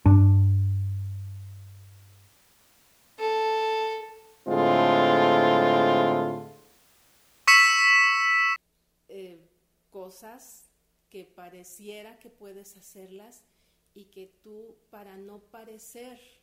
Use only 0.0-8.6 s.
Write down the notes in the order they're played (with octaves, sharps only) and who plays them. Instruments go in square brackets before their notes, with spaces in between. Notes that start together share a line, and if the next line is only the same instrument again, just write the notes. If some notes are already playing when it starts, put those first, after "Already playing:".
[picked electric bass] G2 D4
[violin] A4
[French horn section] A2 D3 G#3 C4 F4
[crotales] C#6 E6 B6 C#7 E7